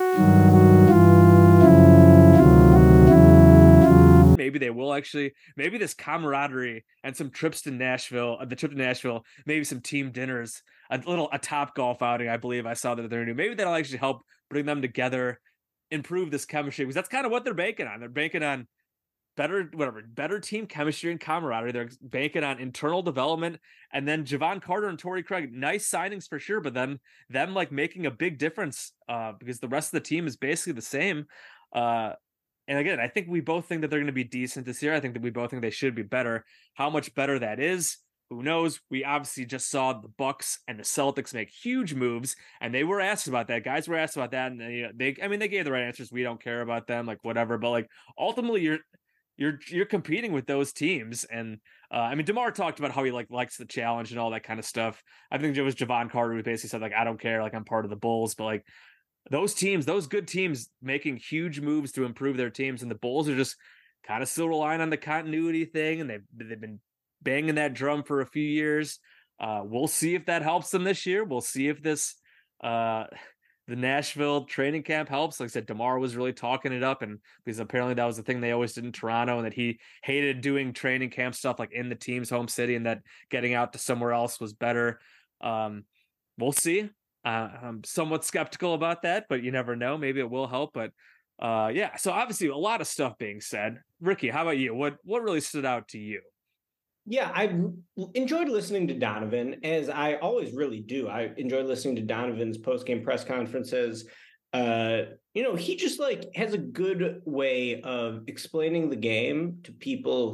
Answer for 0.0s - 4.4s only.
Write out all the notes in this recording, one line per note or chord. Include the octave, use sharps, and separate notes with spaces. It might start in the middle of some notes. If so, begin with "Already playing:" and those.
Already playing: F#4
G2 D#3 F#3
F#4
G2 E3 F4
F#2 C#3 F3 E4
D2 C3 D#3 F#3 F4
F#4
E2 C#3 F#3 E4
E2 C#3 F#3 F4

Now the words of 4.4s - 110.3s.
Maybe they will actually, maybe this camaraderie and some trips to Nashville, uh, the trip to Nashville, maybe some team dinners, a little, a top golf outing. I believe I saw that they're new. Maybe that'll actually help bring them together, improve this chemistry because that's kind of what they're banking on. They're banking on better, whatever, better team chemistry and camaraderie. They're banking on internal development, and then Jevon Carter and Torrey Craig, nice signings for sure. But then them like making a big difference uh, because the rest of the team is basically the same. Uh, and again, I think we both think that they're going to be decent this year. I think that we both think they should be better. How much better that is, who knows? We obviously just saw the Bucks and the Celtics make huge moves, and they were asked about that. Guys were asked about that, and they, they I mean, they gave the right answers. We don't care about them, like whatever. But like ultimately, you're you're you're competing with those teams, and uh, I mean, Demar talked about how he like likes the challenge and all that kind of stuff. I think it was Jevon Carter who basically said like, I don't care, like I'm part of the Bulls, but like those teams, those good teams, making huge moves to improve their teams, and the Bulls are just kind of still relying on the continuity thing, and they've they've been banging that drum for a few years. Uh, we'll see if that helps them this year. We'll see if this uh, the Nashville training camp helps. Like I said, Demar was really talking it up, and because apparently that was the thing they always did in Toronto, and that he hated doing training camp stuff like in the team's home city, and that getting out to somewhere else was better. Um, we'll see. Uh, I'm somewhat skeptical about that, but you never know. Maybe it will help. But uh, yeah, so obviously a lot of stuff being said. Ricky, how about you? What what really stood out to you? Yeah, I enjoyed listening to Donovan, as I always really do. I enjoy listening to Donovan's post game press conferences. Uh, you know, he just like has a good way of explaining the game to people